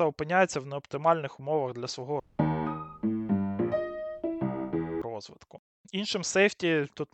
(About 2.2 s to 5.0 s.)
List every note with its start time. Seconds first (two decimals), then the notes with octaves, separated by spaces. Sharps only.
2.39 D#2
2.66 D#6
3.03 A2
3.29 G2
3.59 A#1
3.72 D#5
4.24 E4
4.41 C2
4.73 E2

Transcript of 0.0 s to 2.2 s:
опиняється в неоптимальних умовах для свого